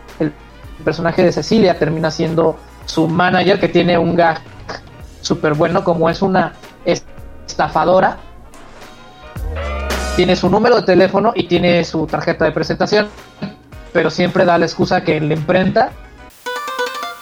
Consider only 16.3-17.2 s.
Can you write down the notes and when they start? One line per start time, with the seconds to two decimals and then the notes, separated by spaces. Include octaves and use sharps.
16.46 B4
16.56 D5
16.67 C5
16.79 B4
16.86 C5
16.94 D5
17.03 F5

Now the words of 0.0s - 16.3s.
el personaje de Cecilia termina siendo su manager que tiene un gag súper bueno como es una estafadora tiene su número de teléfono y tiene su tarjeta de presentación pero siempre da la excusa que en la imprenta